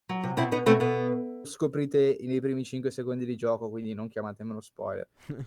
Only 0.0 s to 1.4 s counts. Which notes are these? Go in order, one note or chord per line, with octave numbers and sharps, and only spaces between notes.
F#3
C3
B2 C4 E4
B2 B3 D#4
B2 A3 C4
B2 B3